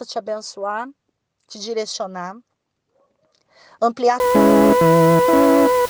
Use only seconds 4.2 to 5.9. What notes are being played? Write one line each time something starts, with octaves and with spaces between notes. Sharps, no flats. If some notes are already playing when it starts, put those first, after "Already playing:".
Already playing: B4
G#3 C#4 E4
E3
C#4 E4